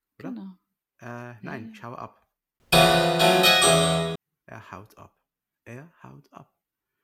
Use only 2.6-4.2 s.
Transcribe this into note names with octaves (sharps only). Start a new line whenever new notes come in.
C#3 E3 F3 B3 C#4 B4
F3 F#3 A3 C#4
D#5 E5 F#5 G#5
E2 G#3 C#4 D6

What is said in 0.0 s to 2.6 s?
Oder? genau. Äh, nein, Ja. ich hau ab.